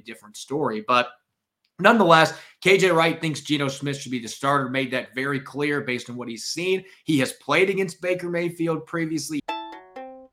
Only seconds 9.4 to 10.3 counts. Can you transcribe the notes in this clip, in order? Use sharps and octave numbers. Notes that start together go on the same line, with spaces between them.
E4 A5
F#3
C4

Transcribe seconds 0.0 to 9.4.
different story. But nonetheless, KJ Wright thinks Geno Smith should be the starter, made that very clear based on what he's seen. He has played against Baker Mayfield previously.